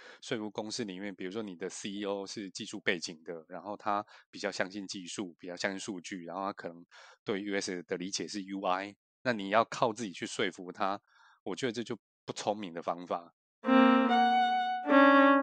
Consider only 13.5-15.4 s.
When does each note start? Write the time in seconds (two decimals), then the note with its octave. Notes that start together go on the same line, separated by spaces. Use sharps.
13.67 A#3 C4
14.12 F#5
14.86 C#4 D4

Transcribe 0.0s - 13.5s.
说服公司里面，比如说你的 CEO 是技术背景的，然后他比较相信技术，比较相信数据，然后他可能 对 US 的理解是 UI，那你要靠自己去说服他，我觉得这就不聪明的方法，